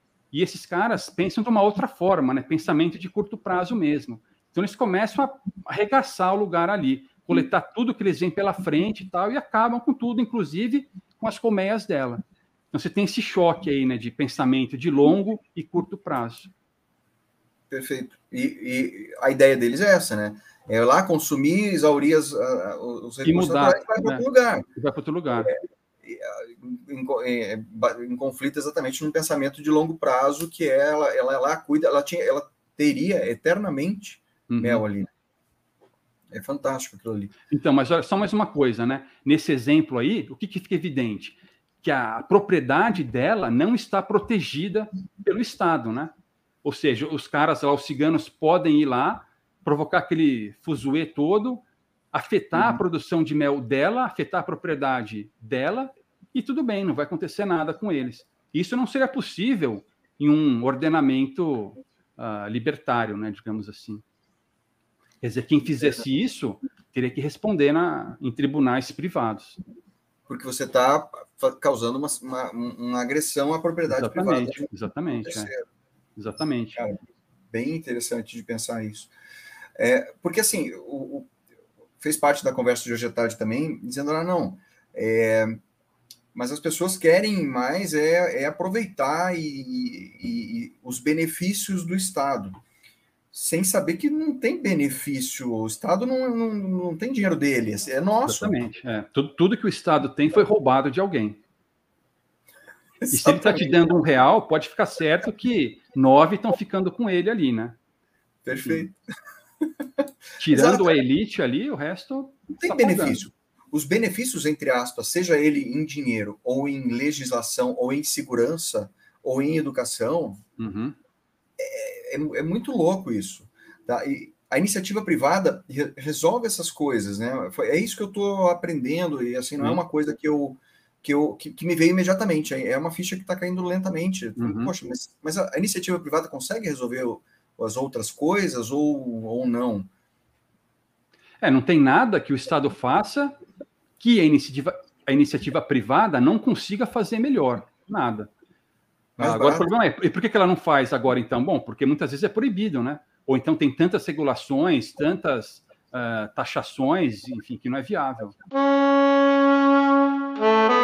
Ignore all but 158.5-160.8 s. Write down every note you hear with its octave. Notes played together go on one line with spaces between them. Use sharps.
C#4
A3
B3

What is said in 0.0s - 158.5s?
e esses caras pensam de uma outra forma, né? Pensamento de curto prazo mesmo. Então eles começam a arregaçar o lugar ali, coletar tudo que eles veem pela frente e tal, e acabam com tudo, inclusive com as colmeias dela. Então você tem esse choque aí, né, de pensamento de longo e curto prazo. Perfeito. E, e a ideia deles é essa, né? É lá consumir, exaurir as, os recursos mudar, naturais e vai para né? outro lugar. Vai para outro lugar. É, em, em, em, conflito exatamente num pensamento de longo prazo que é ela, ela, ela cuida, ela tinha, ela teria eternamente uhum. mel ali. É fantástico aquilo ali. Então, mas olha só mais uma coisa, né? Nesse exemplo aí, o que, que fica evidente? Que a propriedade dela não está protegida pelo Estado, né? Ou seja, os caras lá, os ciganos, podem ir lá, provocar aquele fuzuê todo, afetar uhum. a produção de mel dela, afetar a propriedade dela, e tudo bem, não vai acontecer nada com eles. Isso não seria possível em um ordenamento uh, libertário, né, digamos assim. Quer dizer, quem fizesse isso teria que responder na, em tribunais privados. Porque você está causando uma, uma, uma, agressão à propriedade exatamente, privada. Exatamente, é. Exatamente. Cara, bem interessante de pensar isso. É, porque, assim, o, o, fez parte da conversa de hoje à tarde também, dizendo, ah, não, é, mas as pessoas querem mais é, é aproveitar e, e, e, os benefícios do Estado, sem saber que não tem benefício, o Estado não, não, não tem dinheiro dele, é nosso. Exatamente, é. Tudo, tudo que o Estado tem foi roubado de alguém. E se ele está te dando um real, pode ficar certo que nove estão ficando com ele ali, né? Perfeito. Tirando a elite ali, o resto. Não tem tá benefício. Pagando. Os benefícios, entre aspas, seja ele em dinheiro, ou em legislação, ou em segurança, ou em educação, uhum. é, é, é, muito louco isso. Tá? E a iniciativa privada re resolve essas coisas, né? É isso que eu estou aprendendo, e assim, não é uma coisa que eu. Que, eu, que, que me veio imediatamente, é uma ficha que está caindo lentamente. Uhum. Poxa, mas, mas a, iniciativa privada consegue resolver as outras coisas ou, ou não? É, não tem nada que o Estado faça que a iniciativa, a iniciativa privada não consiga fazer melhor. Nada. Mas agora, o problema é, e por que ela não faz agora, então? Bom, porque muitas vezes é proibido, né? Ou então tem tantas regulações, tantas uh, taxações, enfim, que não é viável.